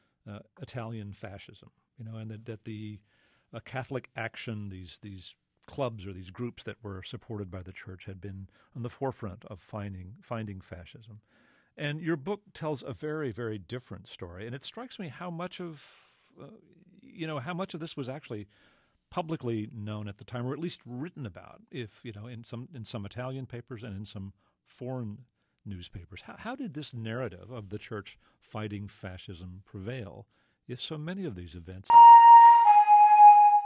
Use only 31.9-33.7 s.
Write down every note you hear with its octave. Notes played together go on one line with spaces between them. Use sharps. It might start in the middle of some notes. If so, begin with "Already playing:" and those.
Already playing: A#5
G#5